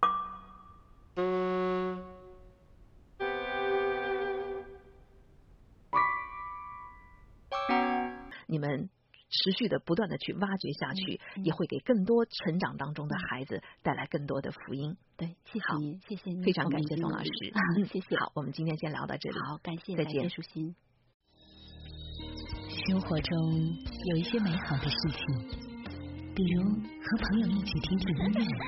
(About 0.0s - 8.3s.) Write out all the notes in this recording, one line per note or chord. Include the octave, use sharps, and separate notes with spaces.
D6
F#3
C3 B3 G4
B5 C#6 D6 B6
C#5 G5 C#6 D6 E6
B3 C#4 F#4 F#5 G5 A#5
G#6